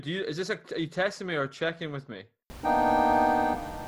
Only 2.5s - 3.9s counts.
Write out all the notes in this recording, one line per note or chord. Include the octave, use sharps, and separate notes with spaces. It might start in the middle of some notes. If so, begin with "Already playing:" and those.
A#3 B3 D4 D#4 G5